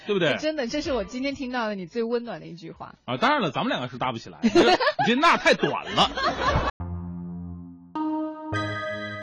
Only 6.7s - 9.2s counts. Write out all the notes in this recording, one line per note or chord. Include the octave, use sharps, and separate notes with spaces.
F2
D#4
G#2 D#5 G6 G#6 B6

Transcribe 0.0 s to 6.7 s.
对不对？真的，这是我今天听到的你最温暖的一句话啊！当然了，咱们两个是搭不起来，你这那太短了，